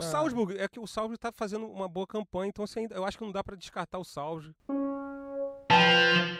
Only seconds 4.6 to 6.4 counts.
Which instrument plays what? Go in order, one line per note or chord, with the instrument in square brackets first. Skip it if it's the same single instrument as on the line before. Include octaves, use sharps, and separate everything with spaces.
[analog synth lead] C#4
[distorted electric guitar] F3 [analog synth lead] B4 [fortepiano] G5 A5